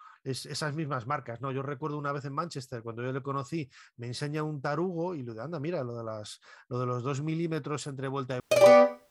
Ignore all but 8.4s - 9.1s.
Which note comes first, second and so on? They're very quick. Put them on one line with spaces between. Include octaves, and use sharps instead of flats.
D#5 D5 G4 B3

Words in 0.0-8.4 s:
esas mismas marcas. ¿no? Yo recuerdo una vez en Manchester, cuando yo le conocí, me enseña un tarugo y lo de, anda, mira, lo de, las, lo de los dos milímetros entre vuelta y